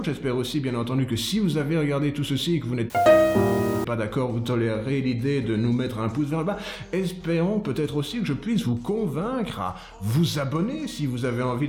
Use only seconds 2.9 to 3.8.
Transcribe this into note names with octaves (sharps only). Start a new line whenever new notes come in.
F5
C2 D#5
A#2 G3 A#3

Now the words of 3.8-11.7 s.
pas d'accord, vous tolérez l'idée de nous mettre un pouce vers le bas. Espérons peut-être aussi que je puisse vous convaincre à vous abonner si vous avez envie